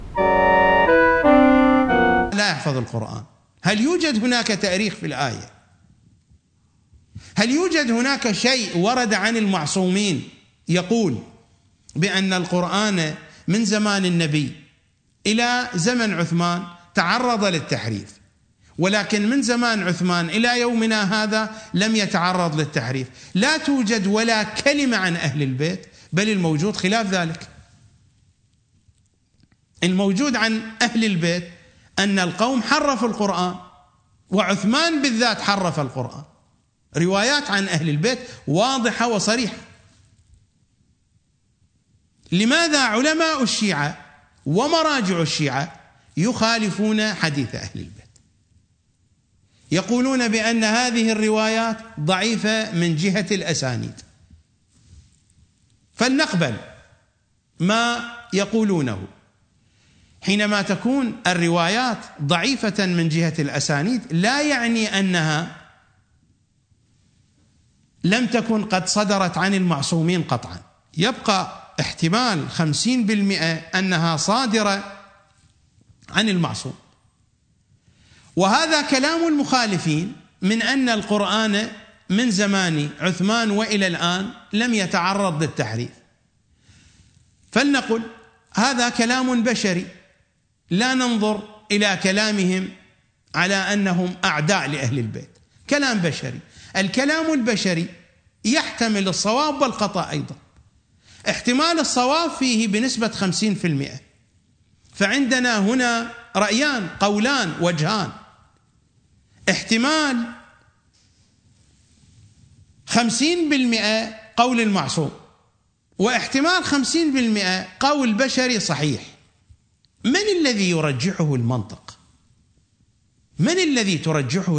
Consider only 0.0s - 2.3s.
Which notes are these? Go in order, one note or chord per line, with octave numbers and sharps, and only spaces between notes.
F#2 F#3 G#3 D5 A#5
E4 B4
C4 D4
F#2 F3 A#3 B3 F#5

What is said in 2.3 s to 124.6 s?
لا يحفظ القرآن. هل يوجد هناك تأريخ في الآية؟ هل يوجد هناك شيء ورد عن المعصومين يقول بأن القرآن من زمان النبي إلى زمن عثمان تعرض للتحريف ولكن من زمان عثمان إلى يومنا هذا لم يتعرض للتحريف، لا توجد ولا كلمة عن أهل البيت بل الموجود خلاف ذلك. الموجود عن أهل البيت أن القوم حرفوا القرآن وعثمان بالذات حرف القرآن. روايات عن أهل البيت واضحة وصريحة. لماذا علماء الشيعة ومراجع الشيعة يخالفون حديث أهل البيت؟ يقولون بأن هذه الروايات ضعيفة من جهة الأسانيد. فلنقبل ما يقولونه. حينما تكون الروايات ضعيفة من جهة الأسانيد لا يعني أنها لم تكن قد صدرت عن المعصومين قطعا. يبقى احتمال خمسين بالمئة أنها صادرة عن المعصوم. وهذا كلام المخالفين من أن القرآن من زمان عثمان وإلى الآن لم يتعرض للتحريف. فلنقل هذا كلام بشري. لا ننظر إلى كلامهم على أنهم أعداء لأهل البيت. كلام بشري. الكلام البشري يحتمل الصواب والخطأ أيضا. احتمال الصواب فيه بنسبة خمسين في المئة. فعندنا هنا رأيان قولان وجهان. احتمال خمسين بالمئة قول المعصوم واحتمال خمسين بالمئة قول بشري صحيح. من الذي يرجحه المنطق؟ من الذي ترجحه